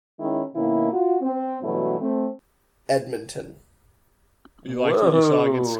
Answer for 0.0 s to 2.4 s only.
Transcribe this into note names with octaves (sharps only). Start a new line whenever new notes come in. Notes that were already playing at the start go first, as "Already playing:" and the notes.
D#3 G#3 C#4 E4
B2 D#3 A#3 C#4 E4
F4 F#4
C4
G2 B2 E3 F#3 A3 E4
A3 C4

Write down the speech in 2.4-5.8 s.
Edmonton. You liked what you saw against Whoa.